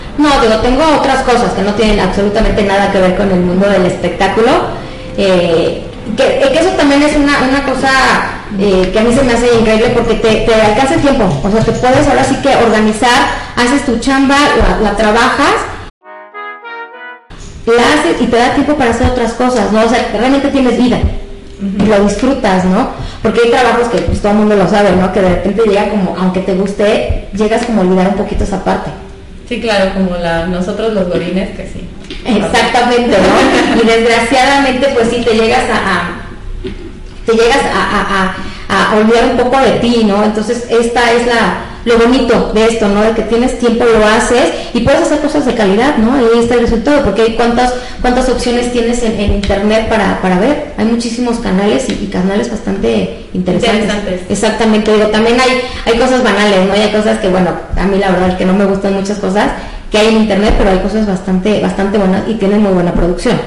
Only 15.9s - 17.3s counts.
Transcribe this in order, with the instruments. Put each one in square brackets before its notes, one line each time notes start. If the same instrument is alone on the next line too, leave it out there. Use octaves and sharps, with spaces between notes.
[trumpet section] G#3 D#4 F#4
B3 E4 G#4
A#3 D#4 F#4 A#4
A#3 B3 E4 B4